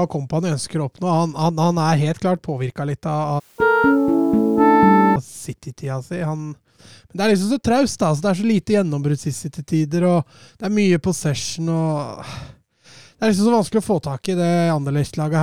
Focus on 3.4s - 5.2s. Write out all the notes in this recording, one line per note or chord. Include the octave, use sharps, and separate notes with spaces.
A4 A#4
C#4
E4
A3
D4 A4
G3